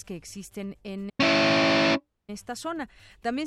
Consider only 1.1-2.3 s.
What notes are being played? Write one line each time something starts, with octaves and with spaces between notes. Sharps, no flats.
C#4 E4